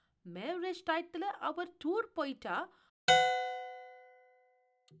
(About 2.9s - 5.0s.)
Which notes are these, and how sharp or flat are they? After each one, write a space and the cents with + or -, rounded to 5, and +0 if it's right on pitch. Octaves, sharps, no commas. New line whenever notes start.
B4 +45 F#5 +0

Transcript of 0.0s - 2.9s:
மேரேஜ் டயத்தில் அவர் டூர் போயிட்டா